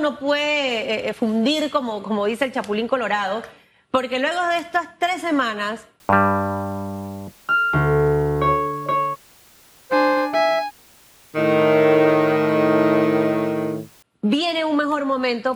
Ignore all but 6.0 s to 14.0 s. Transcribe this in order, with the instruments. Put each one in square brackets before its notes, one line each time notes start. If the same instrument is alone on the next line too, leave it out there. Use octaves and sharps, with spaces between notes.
[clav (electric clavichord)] G2 G3
[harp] F6
D2
C#5
C#5
[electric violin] D4 G#5 [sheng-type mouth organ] C5
[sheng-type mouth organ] E5 [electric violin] G#5
[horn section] A2 D#3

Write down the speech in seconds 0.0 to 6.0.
no puede eh, fundir, como, como dice el Chapulín Colorado, porque luego de estas tres semanas